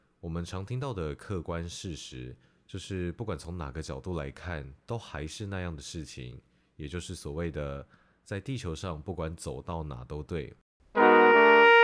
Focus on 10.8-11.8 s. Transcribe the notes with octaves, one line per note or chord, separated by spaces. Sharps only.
G#3 B3 D#4 F#4 A#4
A3 D4 G4